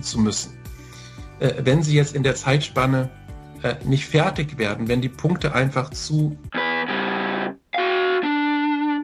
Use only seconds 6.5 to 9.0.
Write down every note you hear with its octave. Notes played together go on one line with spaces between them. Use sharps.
E2 B4
C#3 G3
F#4 F5
D4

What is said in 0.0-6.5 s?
zu müssen. Äh, wenn sie jetzt in der Zeitspanne äh, nicht fertig werden, wenn die Punkte einfach zu